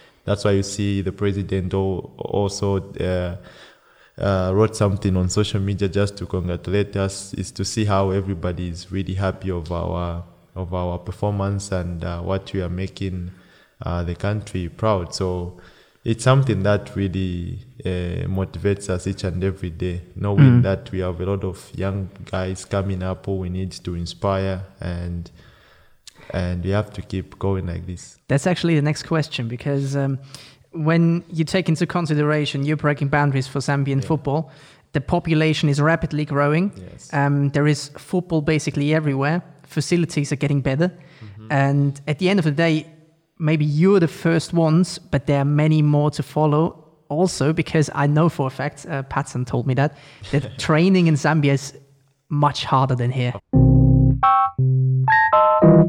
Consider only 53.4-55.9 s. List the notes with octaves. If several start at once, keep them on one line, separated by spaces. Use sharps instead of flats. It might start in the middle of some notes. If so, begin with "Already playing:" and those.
A#1 B2 D#3 C4
G5 C#6 E6
C3
A5 G#6 A#6
D#5 A5 C6 E6
D#3 E3 G3 E4 F4 D#5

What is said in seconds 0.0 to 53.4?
That's why you see the president also uh, uh, wrote something on social media just to congratulate us. Is to see how everybody is really happy of our of our performance and uh, what we are making uh, the country proud. So it's something that really uh, motivates us each and every day, knowing mm. that we have a lot of young guys coming up who we need to inspire and and we have to keep going like this. That's actually the next question because um, when you take into consideration you're breaking boundaries for Zambian yeah. football, the population is rapidly growing. Yes. Um, there is football basically everywhere. Facilities are getting better, mm-hmm. and at the end of the day, maybe you're the first ones, but there are many more to follow. Also, because I know for a fact, uh, Patson told me that that training in Zambia is much harder than here.